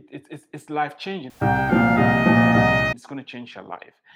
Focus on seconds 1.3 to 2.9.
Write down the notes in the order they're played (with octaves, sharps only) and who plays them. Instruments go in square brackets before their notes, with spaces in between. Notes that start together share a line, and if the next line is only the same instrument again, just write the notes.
[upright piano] C2 [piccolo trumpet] G5
[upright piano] A#2 F3 [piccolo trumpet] F5
[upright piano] C2 [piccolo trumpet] D#5
[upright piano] A#2 F3
[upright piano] C2 [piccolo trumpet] D#5